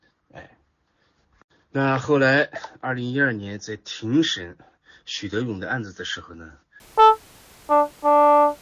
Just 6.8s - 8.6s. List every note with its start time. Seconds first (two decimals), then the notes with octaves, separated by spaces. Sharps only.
6.98 A4
7.70 D4
8.05 D4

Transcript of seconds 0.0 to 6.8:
哎，那后来二零一二年在庭审许德勇的案子的时候呢，